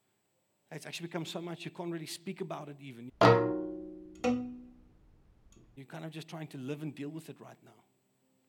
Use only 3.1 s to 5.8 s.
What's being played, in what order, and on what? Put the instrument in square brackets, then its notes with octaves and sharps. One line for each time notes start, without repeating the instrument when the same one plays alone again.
[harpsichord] B1 [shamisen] D#3 F#3 F4
[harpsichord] B3